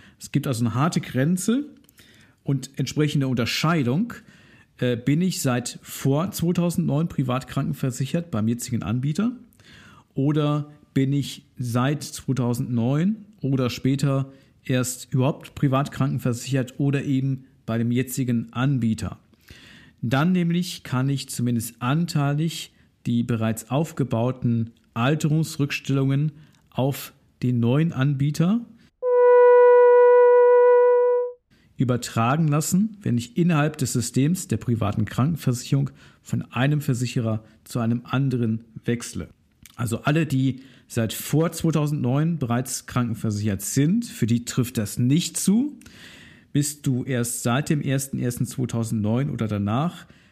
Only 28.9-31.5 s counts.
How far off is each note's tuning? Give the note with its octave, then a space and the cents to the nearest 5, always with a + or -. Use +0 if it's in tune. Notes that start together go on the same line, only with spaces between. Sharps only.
B4 -15